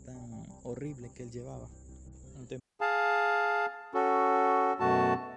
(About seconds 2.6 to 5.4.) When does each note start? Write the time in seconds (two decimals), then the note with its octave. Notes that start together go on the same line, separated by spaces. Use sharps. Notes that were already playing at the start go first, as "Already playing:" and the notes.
2.81 G#4 F5 A5
3.94 C#4 F#4 A4
4.80 F#2 B2 A3 F#4 A5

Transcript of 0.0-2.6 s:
tan horrible que él llevaba. Entonces